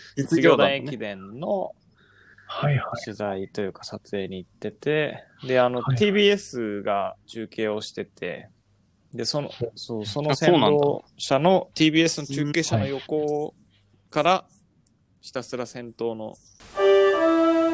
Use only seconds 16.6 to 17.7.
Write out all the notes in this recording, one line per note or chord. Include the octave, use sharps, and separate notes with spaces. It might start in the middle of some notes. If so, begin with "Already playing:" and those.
G4 D5
E4